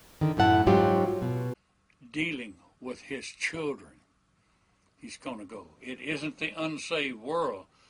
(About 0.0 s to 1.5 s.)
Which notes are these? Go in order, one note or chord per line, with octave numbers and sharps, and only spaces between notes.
D3 D#3
F#2 A2 E4 F#5 A5
G#2 F#3 C#4 F4 G4
B2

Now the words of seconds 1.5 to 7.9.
dealing with his children, he's going to go. It isn't the unsaved world